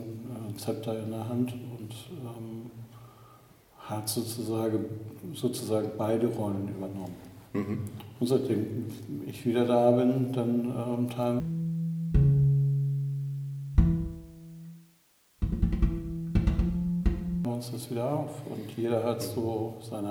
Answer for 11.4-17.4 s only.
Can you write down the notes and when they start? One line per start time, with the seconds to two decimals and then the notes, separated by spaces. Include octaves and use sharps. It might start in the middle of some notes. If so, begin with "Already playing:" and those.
Already playing: E3
12.14 C#3
13.78 E3
15.42 E3
15.52 F3
15.62 E3
15.72 F3
15.82 E3
16.35 F3
16.47 E3
16.59 F3
17.06 F3